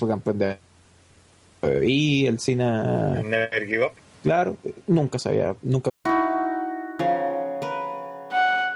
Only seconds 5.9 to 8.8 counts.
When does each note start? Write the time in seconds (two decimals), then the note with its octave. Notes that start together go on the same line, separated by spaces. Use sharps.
6.05 D#4 E4 F#4
6.99 C#3 F3 A#4
7.62 A#4 B4
8.33 F#5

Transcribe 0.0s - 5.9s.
fue campeón de y el Cena, Never Give Up. claro, nunca se había, nunca